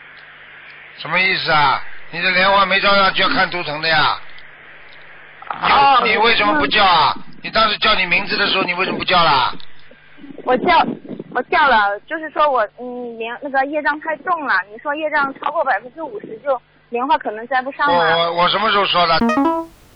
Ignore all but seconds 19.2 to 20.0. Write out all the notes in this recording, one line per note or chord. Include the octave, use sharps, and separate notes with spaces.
A#3
D#5
C#4
E4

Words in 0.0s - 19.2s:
什么意思啊？你的莲花没招上去要看图腾的呀。哦。你为什么不叫啊？你当时叫你名字的时候，你为什么不叫啦？我叫我掉了，就是说我嗯莲那个业障太重了，你说业障超过百分之五十就莲花可能摘不上我了。我我什么时候说的？